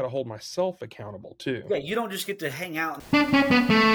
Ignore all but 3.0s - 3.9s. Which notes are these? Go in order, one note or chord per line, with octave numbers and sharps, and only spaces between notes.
D4
C#4
B3
A3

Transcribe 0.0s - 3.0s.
to hold myself accountable too. Yeah, you don't just get to hang out